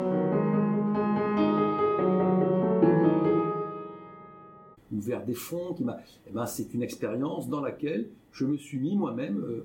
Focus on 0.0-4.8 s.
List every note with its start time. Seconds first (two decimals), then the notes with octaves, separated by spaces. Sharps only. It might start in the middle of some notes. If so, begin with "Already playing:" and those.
Already playing: F#3 B3
0.11 D#3
0.32 G#3
0.53 G#3
0.73 G#3
0.95 G#3
1.16 G#3
1.37 D#4
1.57 G#4
1.79 G#4
1.99 F#3
2.20 F#3
2.41 F#3
2.62 A3
2.82 E3
3.03 D#4
3.24 G#4